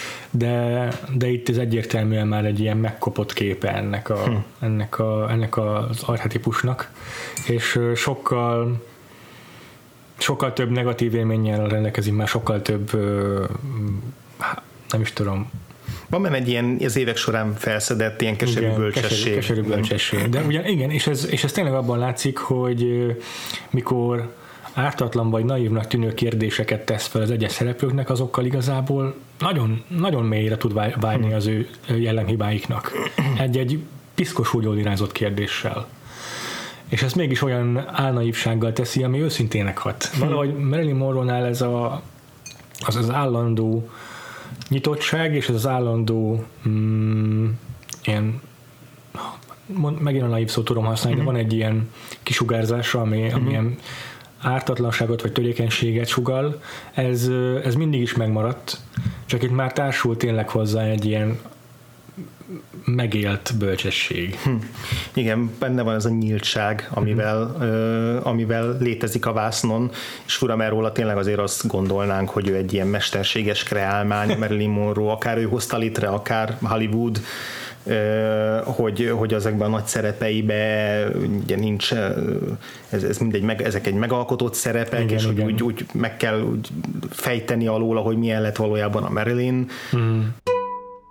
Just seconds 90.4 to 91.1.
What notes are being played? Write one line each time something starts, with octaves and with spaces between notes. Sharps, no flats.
B4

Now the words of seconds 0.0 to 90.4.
de, de itt ez egyértelműen már egy ilyen megkopott képe ennek, a, uh-huh. ennek, a, ennek az archetipusnak, és sokkal sokkal több negatív élménnyel rendelkezik, már sokkal több nem is tudom, van benne egy ilyen az évek során felszedett ilyen keserű igen, bölcsesség. Keserű, keserű bölcsesség. De ugye igen, és ez, és ez tényleg abban látszik, hogy mikor ártatlan vagy naívnak tűnő kérdéseket tesz fel az egyes szereplőknek, azokkal igazából nagyon, nagyon mélyre tud válni az ő jellemhibáiknak. Egy-egy piszkos úgy irányzott kérdéssel. És ezt mégis olyan álnaívsággal teszi, ami őszintének hat. Valahogy Marilyn Monroe-nál ez a, az, az állandó nyitottság, és ez az állandó mm, ilyen megint a naív szót tudom használni, uh-huh. de van egy ilyen kisugárzása, ami, uh-huh. ami ilyen ártatlanságot vagy törékenységet sugal, ez, ez mindig is megmaradt, csak itt már társul tényleg hozzá egy ilyen megélt bölcsesség. Hm. Igen, benne van ez a nyíltság, amivel, hm. ö, amivel létezik a vásznon, és fura, mert róla tényleg azért azt gondolnánk, hogy ő egy ilyen mesterséges kreálmány, Marilyn Monroe, akár ő hozta létre, akár Hollywood, hogy, hogy ezekben a nagy szerepeibe ugye nincs, ez, ez mindegy, meg, ezek egy megalkotott szerepek, igen, és igen. Úgy, úgy meg kell úgy fejteni alól, hogy milyen lett valójában a Marilyn, mm